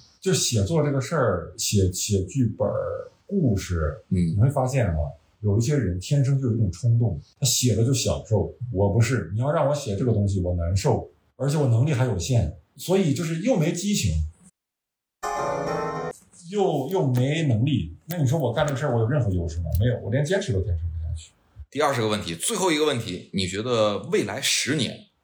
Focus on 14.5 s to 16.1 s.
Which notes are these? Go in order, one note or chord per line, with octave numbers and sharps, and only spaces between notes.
F4 G#4 C5 D5 F#5 G5
A1 C#3 D4
D#3 A3 C4
E2